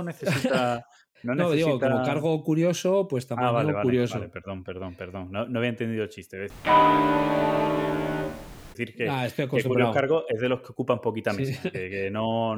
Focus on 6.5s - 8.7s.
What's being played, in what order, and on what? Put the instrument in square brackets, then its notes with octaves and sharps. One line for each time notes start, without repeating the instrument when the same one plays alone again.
[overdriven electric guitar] D#2 [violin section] A3 D4 [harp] D#5 F#5 B5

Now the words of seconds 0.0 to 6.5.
necesita. No, no, digo, como cargo curioso, pues Ah, tamaño vale, vale, curioso. vale, perdón, perdón, perdón. No, no había entendido el chiste. Es